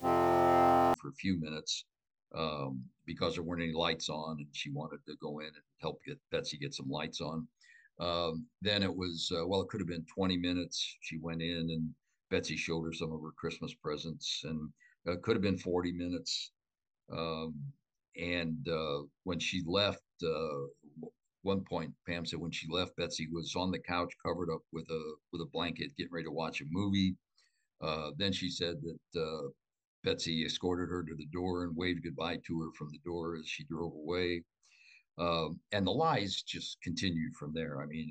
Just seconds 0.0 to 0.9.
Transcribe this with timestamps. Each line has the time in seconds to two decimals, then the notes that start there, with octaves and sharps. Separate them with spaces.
0.01 F2 C3 F3 C4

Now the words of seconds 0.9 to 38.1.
for a few minutes um, because there weren't any lights on and she wanted to go in and help get Betsy get some lights on. Um, then it was, uh, well, it could have been 20 minutes. She went in and Betsy showed her some of her Christmas presents and it could have been 40 minutes. Um, and uh, when she left, uh, one point Pam said when she left, Betsy was on the couch covered up with a with a blanket, getting ready to watch a movie. Uh, then she said that uh, Betsy escorted her to the door and waved goodbye to her from the door as she drove away. Um, and the lies just continued from there. I mean,